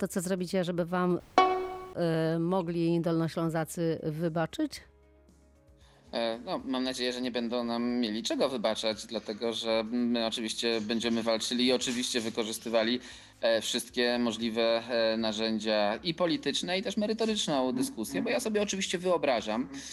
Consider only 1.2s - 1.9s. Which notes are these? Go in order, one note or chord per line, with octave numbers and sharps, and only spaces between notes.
F#4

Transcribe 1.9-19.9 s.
e, mogli Dolnoślązacy wybaczyć? E, No, mam nadzieję, że nie będą nam mieli czego wybaczać, dlatego że my oczywiście będziemy walczyli i oczywiście wykorzystywali e, wszystkie możliwe e, narzędzia i polityczne, i też merytoryczną dyskusję, bo ja sobie oczywiście wyobrażam,